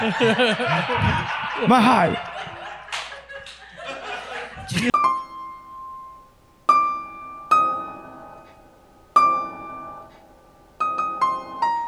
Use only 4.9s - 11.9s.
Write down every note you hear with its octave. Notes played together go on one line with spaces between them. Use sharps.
D6
C6
D6
D#6
D6
D#6
D#6
C6
A#5